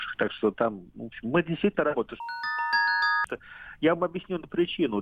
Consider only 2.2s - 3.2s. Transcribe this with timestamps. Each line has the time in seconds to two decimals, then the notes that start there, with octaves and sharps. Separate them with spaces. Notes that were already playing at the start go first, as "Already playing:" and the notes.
Already playing: A#5
2.29 F#6
2.43 D#6 A6
2.59 A#5
2.73 A#5 G#6
2.88 F#6
3.02 D#6 G#6